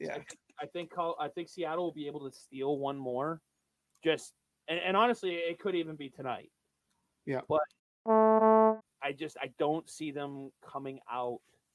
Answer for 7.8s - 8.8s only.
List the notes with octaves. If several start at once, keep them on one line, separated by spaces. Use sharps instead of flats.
A3
A3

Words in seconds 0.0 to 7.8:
Yeah. I think I think, Col- I think Seattle will be able to steal one more. Just and, and honestly, it could even be tonight. Yeah. but